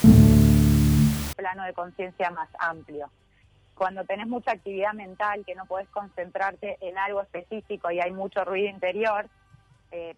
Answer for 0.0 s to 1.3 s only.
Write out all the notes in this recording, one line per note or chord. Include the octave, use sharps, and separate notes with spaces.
D2 A2 D3 A3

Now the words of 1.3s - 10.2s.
plano de conciencia más amplio. Cuando tenés mucha actividad mental, que no podés concentrarte en algo específico y hay mucho ruido interior, eh,